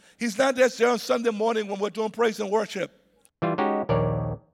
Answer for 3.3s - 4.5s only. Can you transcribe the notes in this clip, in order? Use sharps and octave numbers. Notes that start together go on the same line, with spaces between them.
E3 G3 F4
G#3 C#4 D#4 F#4 G4
A#1 D#2 A#4 C#5 D5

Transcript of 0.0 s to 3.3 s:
He's not just there on Sunday morning when we're doing praise and worship.